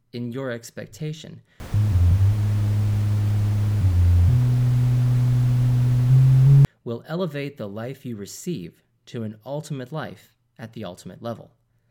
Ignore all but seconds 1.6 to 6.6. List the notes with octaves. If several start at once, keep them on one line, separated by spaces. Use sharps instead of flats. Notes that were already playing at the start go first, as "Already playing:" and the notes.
G#2
F2
G2
G#2
F#2
F2
B2
C3
C#3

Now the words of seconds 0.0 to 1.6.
in your expectation,